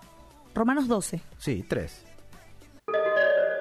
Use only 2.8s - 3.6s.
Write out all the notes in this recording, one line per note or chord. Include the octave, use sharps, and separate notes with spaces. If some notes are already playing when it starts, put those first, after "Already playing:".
A4
D#5
F#4
D5
C#5
C5